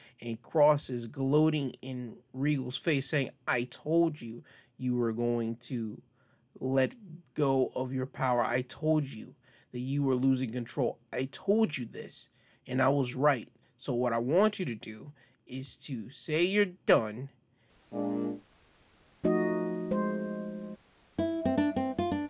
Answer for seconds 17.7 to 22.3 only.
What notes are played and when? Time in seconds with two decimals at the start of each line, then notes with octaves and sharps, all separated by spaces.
17.92 A#2 G#3 D4
19.24 F3 A3 D#4 F#4 D#5
19.91 G#3 C5
21.18 E4
21.45 C4
21.57 D4
21.76 C4
21.98 F4
22.11 D4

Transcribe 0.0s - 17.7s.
and Kross is gloating in Regal's face saying, I told you you were going to let go of your power. I told you that you were losing control. I told you this, and I was right. So, what I want you to do is to say you're done